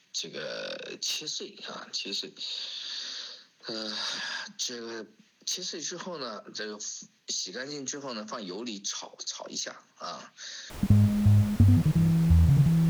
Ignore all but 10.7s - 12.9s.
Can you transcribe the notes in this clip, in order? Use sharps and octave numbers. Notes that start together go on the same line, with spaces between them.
G3
G#2 G#3
G#2
G2 A#3
B3
E3
D#3
G2 E3
E2
C#3
D#3
E3